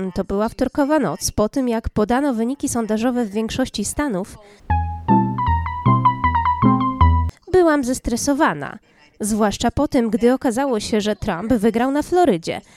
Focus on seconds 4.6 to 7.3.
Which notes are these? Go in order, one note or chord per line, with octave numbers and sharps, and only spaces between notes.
E2 G#5
B2 G3 C4 E4 A5
B5
E2 A#5
B5
B2 G3 C4 E4 C6
B5
E2 B5
A#5
B5
B2 G#3 C4 C6
C6
E2 B5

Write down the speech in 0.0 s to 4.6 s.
to była wtorkowa noc, po tym jak podano wyniki sondażowe w większości stanów,